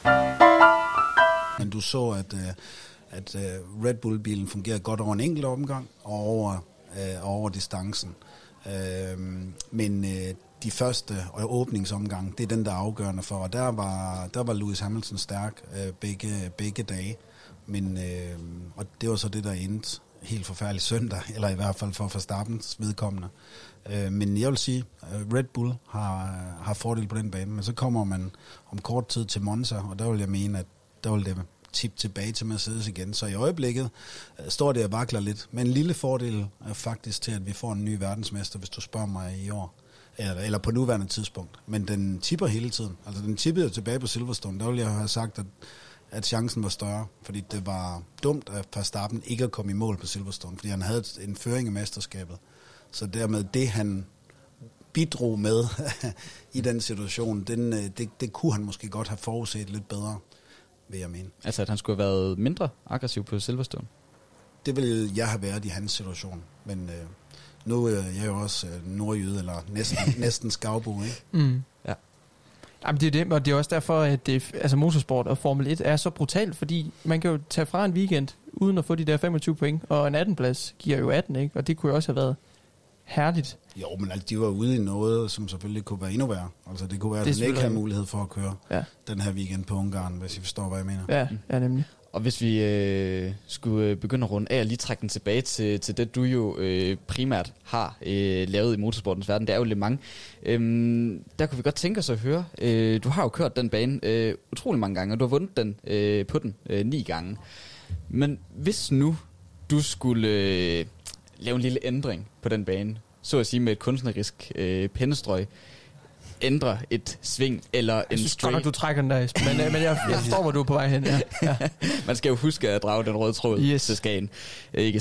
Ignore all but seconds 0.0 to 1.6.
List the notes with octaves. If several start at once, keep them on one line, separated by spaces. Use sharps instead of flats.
C2 D5 F6
E4 D5 F5 B5 C6
E5 A5 B5 D6 F6
D6 E6
E5 B5 G6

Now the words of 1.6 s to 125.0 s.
men du så, at, øh, at øh, Red Bull-bilen fungerer godt over en enkelt omgang og over, øh, over distancen. Øh, men øh, de første og åbningsomgang, det er den, der er afgørende for. Og der var, der var Lewis Hamilton stærk øh, begge, begge dage. Men, øh, og det var så det, der endte helt forfærdelig søndag, eller i hvert fald for Verstappens vedkommende. Øh, men jeg vil sige, øh, Red Bull har, øh, har fordel på den bane, men så kommer man om kort tid til Monza, og der vil jeg mene, at der vil det tip tilbage til Mercedes igen. Så i øjeblikket øh, står det og vakler lidt, men en lille fordel er faktisk til, at vi får en ny verdensmester, hvis du spørger mig i år. Eller, eller på nuværende tidspunkt. Men den tipper hele tiden. Altså den tippede jo tilbage på Silverstone. Der ville jeg have sagt, at, at chancen var større. Fordi det var dumt af Verstappen ikke at komme i mål på Silverstone. Fordi han havde en føring i mesterskabet. Så dermed det, han bidrog med i den situation, den, øh, det, det kunne han måske godt have forudset lidt bedre, vil jeg mene. Altså, at han skulle have været mindre aggressiv på Silverstone? Det ville jeg have været i hans situation. Men øh, nu er jeg jo også øh, nordjyde, eller næsten, næsten skavbo, ikke? Mm. Ja. Jamen det er det, og det er også derfor, at det, altså motorsport og Formel 1 er så brutalt, fordi man kan jo tage fra en weekend, uden at få de der 25 point, og en 18 plads giver jo 18, ikke? Og det kunne jo også have været herligt. Jo, men altså, de var ude i noget, som selvfølgelig kunne være endnu værre. Altså, det kunne være, Det at han ikke havde mulighed for at køre Ja. den her weekend på Ungarn, hvis I forstår, hvad jeg mener. Ja, ja nemlig. Og hvis vi øh, skulle øh, begynde at runde af og lige trække den tilbage til, til det, du jo øh, primært har øh, lavet i motorsportens verden, det er jo Le Mans. Øhm, der kunne vi godt tænke os at høre, øh, du har jo kørt den bane øh, utrolig mange gange, og du har vundet den øh, på den øh, ni gange. Men hvis nu du skulle øh, lave en lille ændring på den bane, så at sige med et kunstnerisk øh, pennestrøg, ændre et sving eller en Jeg synes straight. godt du trækker den der, Esben, men, øh, men jeg, jeg forstår, hvor du er på vej hen. Ja. Ja. Man skal jo huske at drage den røde tråd yes. til Skagen. Øh, Ikke